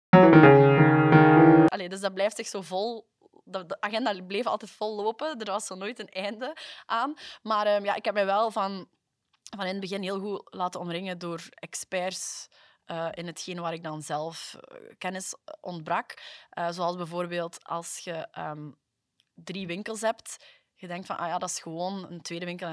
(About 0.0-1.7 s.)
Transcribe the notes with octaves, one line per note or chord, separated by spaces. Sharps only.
F#3
E3
D#3
C#3
D#3
D#3
E3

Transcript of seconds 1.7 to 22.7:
Dus dat blijft zich zo vol de, agenda bleef altijd vol lopen. Er was zo nooit een einde aan. Maar um, ja, ik heb mij wel van van in het begin heel goed laten omringen door experts uh, in hetgeen waar ik dan zelf uh, kennis ontbrak. Uh, zoals bijvoorbeeld als je um, drie winkels hebt, je denkt van, ah ja, dat is gewoon een tweede winkel en